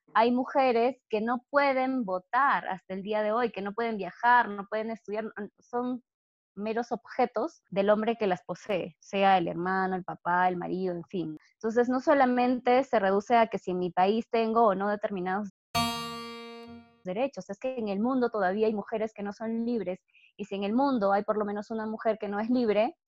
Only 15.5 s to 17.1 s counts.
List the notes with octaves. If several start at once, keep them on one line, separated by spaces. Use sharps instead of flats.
A#3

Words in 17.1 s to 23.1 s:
derechos, es que en el mundo todavía hay mujeres que no son libres, y si en el mundo hay por lo menos una mujer que no es libre,